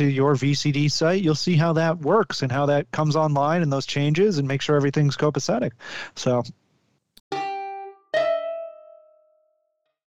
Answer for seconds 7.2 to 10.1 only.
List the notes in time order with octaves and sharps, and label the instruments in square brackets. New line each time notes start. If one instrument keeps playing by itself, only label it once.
[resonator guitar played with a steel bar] G4
D#5 E5